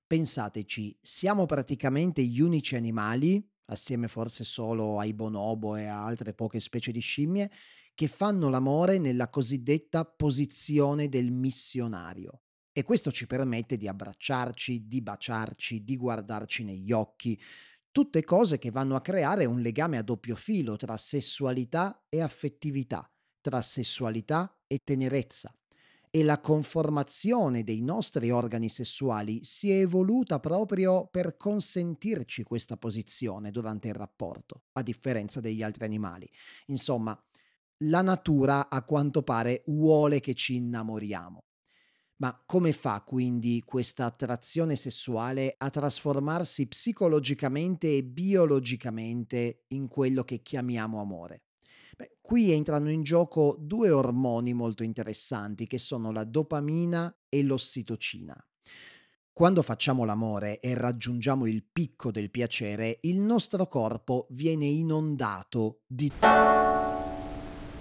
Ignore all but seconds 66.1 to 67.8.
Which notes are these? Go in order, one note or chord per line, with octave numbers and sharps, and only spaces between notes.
A3 C#4 D4 F#4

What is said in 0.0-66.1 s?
Pensateci, siamo praticamente gli unici animali, assieme forse solo ai bonobo e a altre poche specie di scimmie, che fanno l'amore nella cosiddetta posizione del missionario. E questo ci permette di abbracciarci, di baciarci, di guardarci negli occhi, tutte cose che vanno a creare un legame a doppio filo tra sessualità e affettività, tra sessualità e tenerezza. E la conformazione dei nostri organi sessuali si è evoluta proprio per consentirci questa posizione durante il rapporto, a differenza degli altri animali. Insomma, la natura a quanto pare vuole che ci innamoriamo. Ma come fa quindi questa attrazione sessuale a trasformarsi psicologicamente e biologicamente in quello che chiamiamo amore? Beh, qui entrano in gioco due ormoni molto interessanti che sono la dopamina e l'ossitocina. Quando facciamo l'amore e raggiungiamo il picco del piacere, il nostro corpo viene inondato di